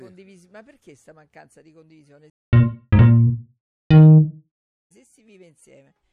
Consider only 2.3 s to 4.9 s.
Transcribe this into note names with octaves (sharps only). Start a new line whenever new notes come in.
A#2
G#2
A#2
D#3